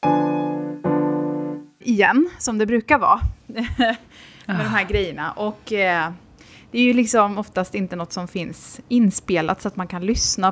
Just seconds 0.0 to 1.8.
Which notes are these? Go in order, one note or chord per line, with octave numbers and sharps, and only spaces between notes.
D3 F3 B3 D4 G#5
D3 F3 B3 D4